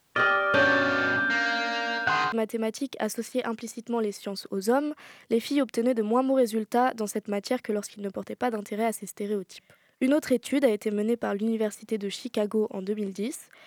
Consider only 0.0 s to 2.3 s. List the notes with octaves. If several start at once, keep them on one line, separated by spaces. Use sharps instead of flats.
C4 G4 D5 D#5 F6 D#7
G2 B2 C#4 D4 F6 G6
A#3
D#3 G#4 F#5 C6